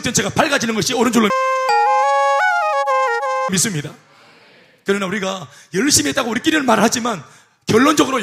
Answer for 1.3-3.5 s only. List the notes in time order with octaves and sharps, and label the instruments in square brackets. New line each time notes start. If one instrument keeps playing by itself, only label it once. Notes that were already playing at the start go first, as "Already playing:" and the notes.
Already playing: [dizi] C5
[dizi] A#4 [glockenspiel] G#5
[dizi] C5
C#5
F#5
F5
D#5
C#5
C#5
C5
A#4
C#5
C5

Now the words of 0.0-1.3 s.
전체가 밝아지는 것이 옳은 줄로